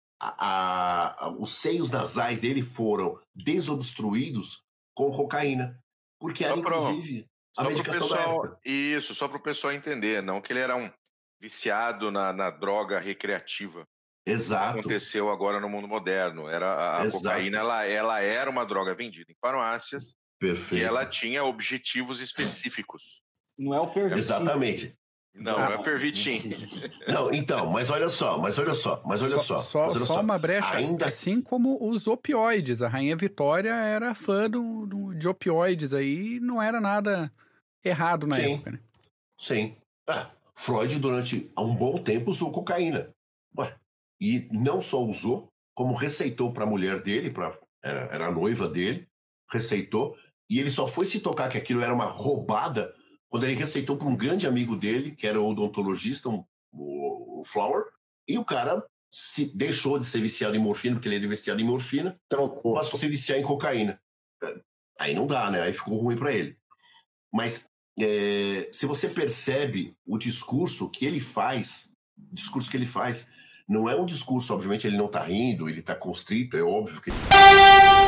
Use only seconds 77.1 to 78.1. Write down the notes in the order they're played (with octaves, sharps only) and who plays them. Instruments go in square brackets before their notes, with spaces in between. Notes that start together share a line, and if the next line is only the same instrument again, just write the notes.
[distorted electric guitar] G4 G5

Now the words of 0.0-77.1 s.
A, a, os seios nasais dele foram desobstruídos com cocaína. Porque era, inclusive, a só medicação pessoal, Isso, só para o pessoal entender, não que ele era um viciado na, na droga recreativa. Exato. Aconteceu agora no mundo moderno. Era a, cocaína, ela, ela era uma droga vendida em farmácias Perfeito. e ela tinha objetivos específicos. Não é o pervitin. Exatamente. Não, ah, é pervitin. Não, então, mas olha só, mas olha só, mas olha só. Só, só, só, uma brecha, Ainda... assim como os opioides. A Rainha Vitória era fã do, do de opioides aí, não era nada errado na Sim. época, né? Sim. Ah, Freud, durante um bom tempo, usou cocaína. Ué, e não só usou, como receitou para a mulher dele, pra, era, era a noiva dele, receitou, e ele só foi se tocar que aquilo era uma roubada quando ele receitou para um grande amigo dele, que era o odontologista, um, o, o Flower, e o cara se deixou de ser viciado em morfina, porque ele era viciado em morfina, Trocou. passou a se viciar em cocaína. Aí não dá, né? Aí ficou ruim para ele. Mas é, se você percebe o discurso que ele faz, o discurso que ele faz, não é um discurso, obviamente, ele não está rindo, ele está constrito, é óbvio que